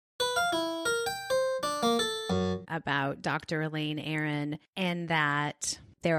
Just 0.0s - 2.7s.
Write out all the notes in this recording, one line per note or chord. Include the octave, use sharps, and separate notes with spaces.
B4
F5
E4
A#4
G5
C5
D4
A#3
A4
F#2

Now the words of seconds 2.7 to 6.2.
about Dr. Elaine Aaron and that there